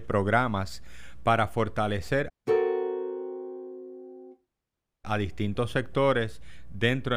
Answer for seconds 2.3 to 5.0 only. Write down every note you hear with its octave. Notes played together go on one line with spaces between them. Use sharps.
C4 F#4 A4 A#4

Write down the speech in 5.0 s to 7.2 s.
a distintos sectores dentro